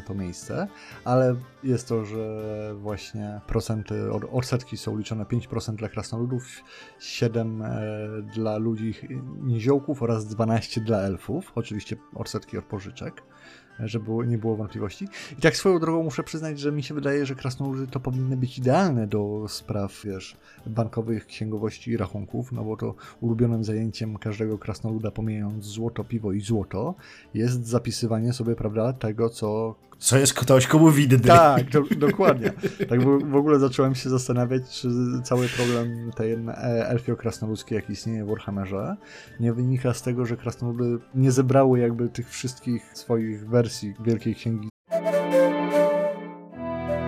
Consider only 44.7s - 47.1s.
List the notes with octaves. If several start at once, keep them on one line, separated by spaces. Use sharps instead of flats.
F3 G#3 D4 A4 E5
E5
D5
C5
D5
E2 B2 B3 E4
D5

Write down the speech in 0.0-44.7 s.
to miejsce, ale jest to, że właśnie procenty, odsetki są liczone 5% dla krasnoludów, 7% e, dla ludzi niziołków oraz 12% dla elfów, oczywiście odsetki od pożyczek żeby nie było wątpliwości. I tak swoją drogą muszę przyznać, że mi się wydaje, że krasnoludy to powinny być idealne do spraw, wiesz, bankowych, księgowości i rachunków, no bo to ulubionym zajęciem każdego krasnoluda, pomijając złoto, piwo i złoto, jest zapisywanie sobie, prawda, tego, co co jest ktoś, komu winny. Tak, do, dokładnie. Tak w, ogóle zacząłem się zastanawiać, czy cały problem tej elfio-krasnoludzkiej, jaki istnieje w Warhammerze, nie wynika z tego, że krasnoludy nie zebrały jakby tych wszystkich swoich wersji Wielkiej Księgi